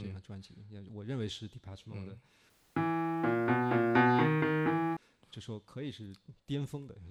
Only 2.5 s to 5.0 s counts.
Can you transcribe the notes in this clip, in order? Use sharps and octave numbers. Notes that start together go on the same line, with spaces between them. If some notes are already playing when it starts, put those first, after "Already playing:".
E3
A#2
B2
A#2
B2
D#3
D#3
E3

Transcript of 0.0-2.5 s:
这张专辑，也我认为是 Depeche Mode 的，